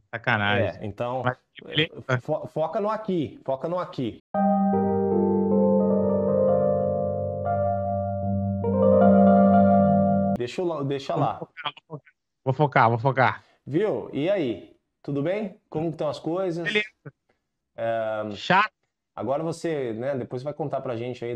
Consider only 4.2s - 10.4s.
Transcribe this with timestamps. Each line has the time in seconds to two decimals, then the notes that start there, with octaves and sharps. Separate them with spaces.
4.34 G3 D#5 G5
4.73 G2 G4 A#4
5.11 G3 F4 A4
5.51 G3 A4 C5
5.80 D#5
5.90 G2 A#4 D5
6.09 A#4 D5
6.28 D3 C5 D#5
6.48 D5 F5
6.67 G2
7.06 G2
7.45 G2 D5 F5
7.85 G2
8.23 G2
8.62 G3 A#4
8.74 C5
8.82 D5
8.92 D#5
9.01 G3 D5 F5
9.27 D5 F5
9.41 G2
9.53 D5 F5
9.80 D#3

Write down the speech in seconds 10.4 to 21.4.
Deixa, deixa lá. Vou focar, vou focar. Viu? E aí? Tudo bem? Como estão as coisas? Beleza. É, Chato. Agora você, né, depois vai contar pra gente aí